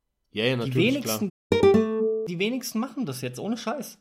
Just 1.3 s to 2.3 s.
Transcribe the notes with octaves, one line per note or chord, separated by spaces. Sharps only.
A#4
G4
A3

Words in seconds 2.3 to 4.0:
die wenigsten machen das jetzt ohne Scheiß.